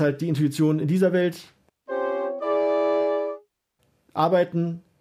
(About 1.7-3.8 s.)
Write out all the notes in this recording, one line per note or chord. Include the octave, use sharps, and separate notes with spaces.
C4 C#4 F4 G4 C5 C#5
E4 G#4 D5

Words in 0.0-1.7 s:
halt die Intuitionen in dieser Welt